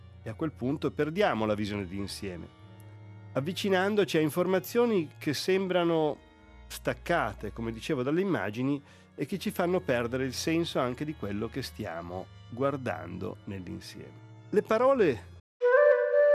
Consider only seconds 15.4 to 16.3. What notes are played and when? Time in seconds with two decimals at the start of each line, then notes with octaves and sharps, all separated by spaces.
15.62 B4
15.72 C5
15.77 D5
15.92 B4
16.11 D5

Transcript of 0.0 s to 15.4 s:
e a quel punto perdiamo la visione d'insieme, avvicinandoci a informazioni che sembrano staccate, come dicevo, dalle immagini e che ci fanno perdere il senso anche di quello che stiamo guardando nell'insieme. Le parole